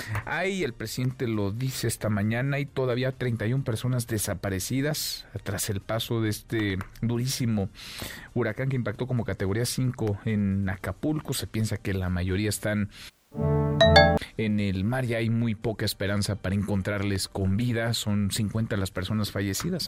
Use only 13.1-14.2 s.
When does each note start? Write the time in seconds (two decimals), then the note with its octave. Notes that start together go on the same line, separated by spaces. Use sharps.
13.35 E2 D3 A3
13.81 E2 D3 A3 E5
13.96 D5 G5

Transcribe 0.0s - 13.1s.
Ahí el presidente lo dice esta mañana, hay todavía 31 personas desaparecidas tras el paso de este durísimo huracán que impactó como categoría 5 en Acapulco. Se piensa que la mayoría están